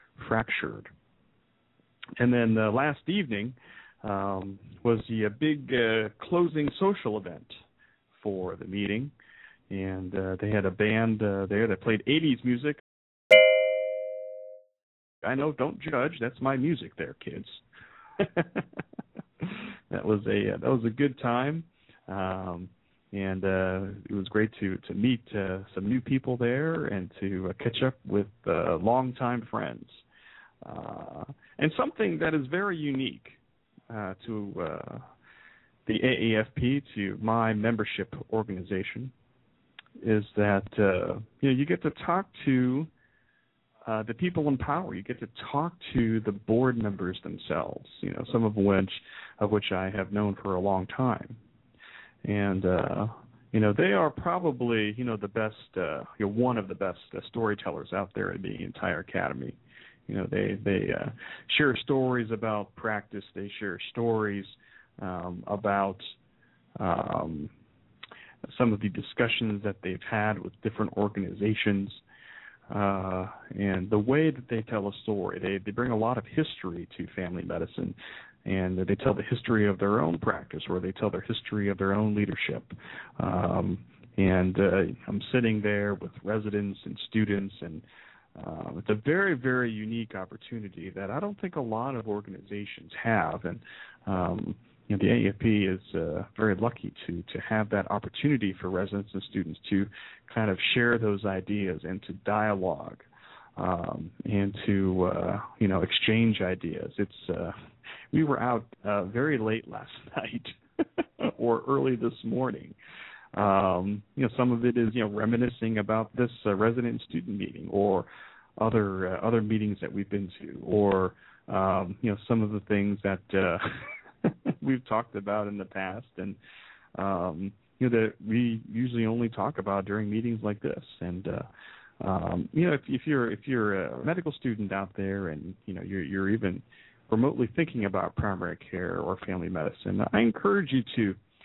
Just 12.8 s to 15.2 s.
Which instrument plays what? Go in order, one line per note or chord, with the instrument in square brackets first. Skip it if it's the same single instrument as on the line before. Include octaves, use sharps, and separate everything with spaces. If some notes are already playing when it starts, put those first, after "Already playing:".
[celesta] C5 D#5 C7 D7 F#7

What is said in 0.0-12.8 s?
Fractured. And then uh, last evening um, was the uh, big closing social event for the meeting and uh, they had a band uh, there that played 80s music.